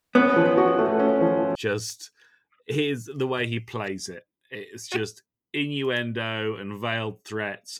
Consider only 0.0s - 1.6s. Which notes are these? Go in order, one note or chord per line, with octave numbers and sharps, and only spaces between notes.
B3 C#4
F3
F#4
A3
C#4
F3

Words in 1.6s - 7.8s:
just his the way he plays it. It's just innuendo and veiled threats